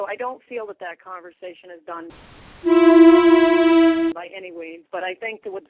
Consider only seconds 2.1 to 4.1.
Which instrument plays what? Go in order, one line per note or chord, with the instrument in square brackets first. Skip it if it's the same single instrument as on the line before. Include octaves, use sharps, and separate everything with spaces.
[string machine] E4 [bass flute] F4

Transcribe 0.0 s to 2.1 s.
i don't feel that that conversation is done